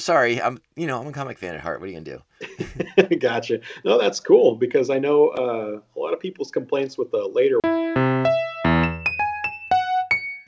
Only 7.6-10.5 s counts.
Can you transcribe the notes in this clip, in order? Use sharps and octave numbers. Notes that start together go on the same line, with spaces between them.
E4
C3
E5
E2
E7
D#7
G#5
E7
F#5
C#7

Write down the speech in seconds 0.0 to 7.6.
Sorry, I'm you know I'm a comic fan at heart. What are you gonna do? gotcha. No, that's cool because I know uh, a lot of people's complaints with the later